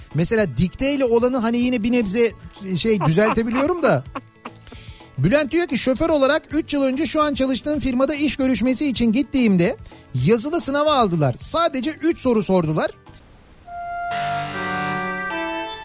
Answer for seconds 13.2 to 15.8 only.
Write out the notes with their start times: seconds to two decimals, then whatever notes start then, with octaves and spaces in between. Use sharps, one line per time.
13.68 F5
14.11 G2 D3
14.53 F#3 G4
15.31 E4 A4